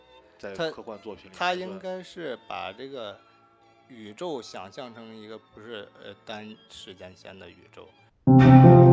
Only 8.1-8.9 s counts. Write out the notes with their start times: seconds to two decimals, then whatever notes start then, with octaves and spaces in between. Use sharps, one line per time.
8.27 C3
8.45 C3
8.64 F3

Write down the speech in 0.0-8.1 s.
在科幻作品里他应该是把这个宇宙想象成一个不是呃单时间线的宇宙，